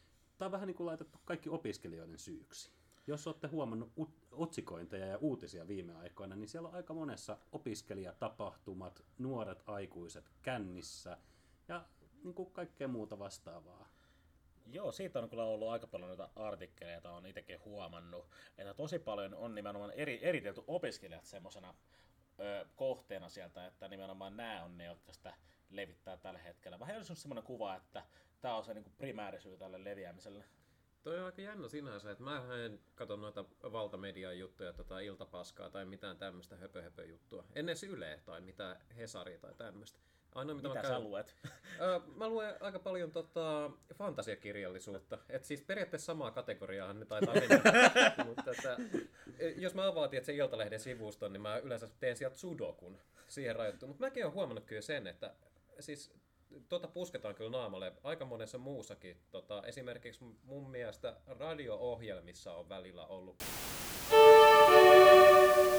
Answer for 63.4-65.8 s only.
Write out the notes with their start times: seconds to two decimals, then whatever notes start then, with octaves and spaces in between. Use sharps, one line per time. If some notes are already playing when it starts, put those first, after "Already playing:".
64.12 A4 D5
64.70 F#4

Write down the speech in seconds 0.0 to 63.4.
tämä on vähän niin kuin laitettu kaikki opiskelijoiden syyksi. Jos olette huomannut ut- otsikointeja ja uutisia viime aikoina, niin siellä on aika monessa opiskelijatapahtumat, nuoret aikuiset kännissä ja niin kuin kaikkea muuta vastaavaa. Joo, siitä on kyllä ollut aika paljon noita artikkeleja, joita on itsekin huomannut, että tosi paljon on nimenomaan eri, eritelty opiskelijat semmoisena kohteena sieltä, että nimenomaan nämä on ne, jotka sitä levittää tällä hetkellä. Vähän on semmoinen kuva, että tämä on se niin primäärisyy tälle leviämiselle. Toi on aika jännä sinänsä, että mä en katso noita valtamedian juttuja, tota iltapaskaa tai mitään tämmöistä höpö, höpö juttua. En edes Yle tai mitään Hesaria tai tämmöistä. Ainoa, mitä, Mitä mä sä luet? Mä luen aika paljon tota, fantasiakirjallisuutta. Et siis periaatteessa samaa kategoriaa ne taitaa mennä. Mutta että, jos mä avaan että se Iltalehden sivuston, niin mä yleensä teen sieltä sudokun siihen rajoittuun. Mutta mäkin olen huomannut kyllä sen, että siis tota pusketaan kyllä naamalle aika monessa muussakin. Tota, esimerkiksi mun mielestä radio-ohjelmissa on välillä ollut,